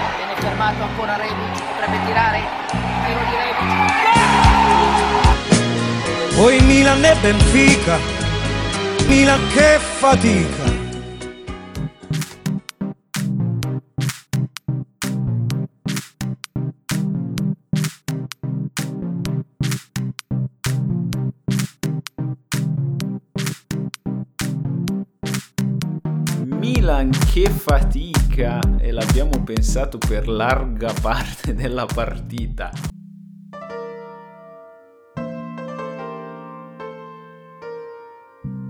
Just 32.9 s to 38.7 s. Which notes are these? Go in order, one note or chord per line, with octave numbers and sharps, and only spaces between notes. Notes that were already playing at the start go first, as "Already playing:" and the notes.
Already playing: E3 G3
D5
E5
A#4 D5
E3 A#3 D4 C5 E5
C5
D5
A4 C5
G4 A#4
A4 C5
A#4 D5
C3 G3 C4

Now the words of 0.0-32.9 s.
viene fermato ancora Rebic, potrebbe tirare, tiro di Rebic. Poi Milan e Benfica, Milan che fatica! Milan che fatica e l'abbiamo pensato per larga parte della partita.